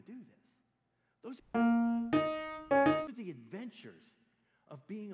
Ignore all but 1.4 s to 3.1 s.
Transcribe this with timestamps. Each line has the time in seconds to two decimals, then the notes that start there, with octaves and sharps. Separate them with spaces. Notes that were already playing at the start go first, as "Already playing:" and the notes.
1.54 A#3
2.13 D#4
2.71 C#4
2.86 D#4